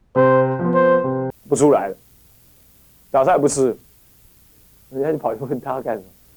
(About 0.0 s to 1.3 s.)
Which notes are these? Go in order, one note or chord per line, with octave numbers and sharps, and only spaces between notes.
C3 C5
F3
B3
C5
C3